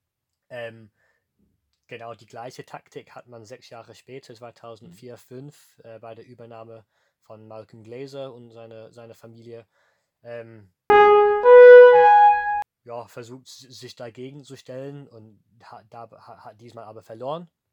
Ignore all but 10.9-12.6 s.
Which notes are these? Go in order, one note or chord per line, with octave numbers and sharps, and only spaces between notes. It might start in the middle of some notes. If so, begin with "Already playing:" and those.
Already playing: G#4
B4
G#5